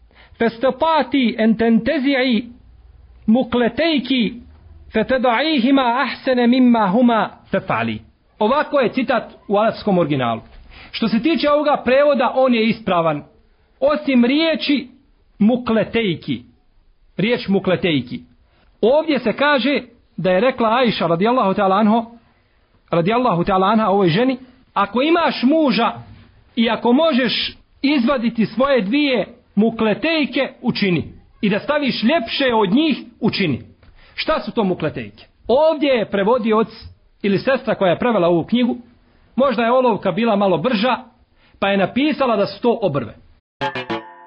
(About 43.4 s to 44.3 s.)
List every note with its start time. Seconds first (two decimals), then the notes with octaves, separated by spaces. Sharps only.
43.61 C3
43.75 B2
43.90 A2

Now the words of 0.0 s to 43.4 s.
festopati ententezi'i mukletejki fetedo'ihima ahsene mimma huma fefali. Ovako je citat u arapskom originalu. Što se tiče ovoga prevoda on je ispravan. Osim riječi mukletejki. Riječ mukletejki. Ovdje se kaže da je rekla Aisha radijallahu ta'ala anho radijallahu ta'ala anha ovoj ženi ako imaš muža i ako možeš izvaditi svoje dvije mukletejke učini i da staviš ljepše od njih učini. Šta su to mukletejke? Ovdje je prevodioc ili sestra koja je prevela ovu knjigu. Možda je olovka bila malo brža pa je napisala da su to obrve.